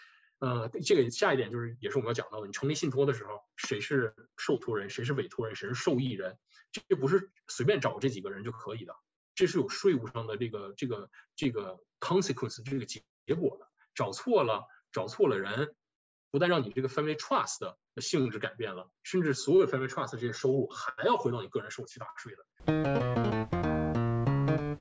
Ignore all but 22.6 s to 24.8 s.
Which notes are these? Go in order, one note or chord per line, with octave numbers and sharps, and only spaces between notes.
D#3 D#4
C#3 C#4
A#3
B2 B3
A#2 A#3
G#3
A2 A3
F2 F3
D#2 D#3
A#2
C#2 C#3
D#3
D3